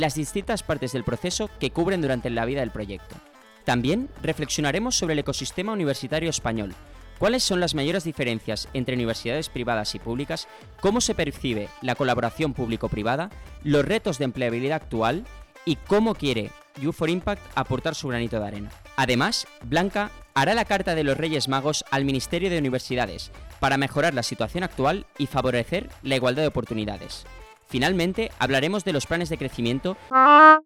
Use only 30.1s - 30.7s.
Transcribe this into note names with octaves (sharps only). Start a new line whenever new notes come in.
C4
D4
D#4